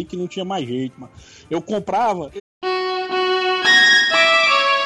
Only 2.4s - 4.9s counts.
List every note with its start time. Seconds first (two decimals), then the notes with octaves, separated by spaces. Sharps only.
2.63 F#4
3.11 F#4
3.64 G#6 A#6
4.11 E5 D6
4.49 C#5